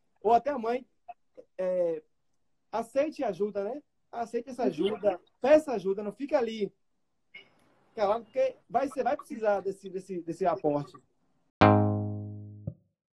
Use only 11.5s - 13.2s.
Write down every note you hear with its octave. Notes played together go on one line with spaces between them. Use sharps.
G#2 C4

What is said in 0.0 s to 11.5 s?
ou até a mãe, é, aceite ajuda, né? Aceite essa ajuda, peça ajuda, não fica ali porque vai, você vai precisar desse, desse, desse aporte.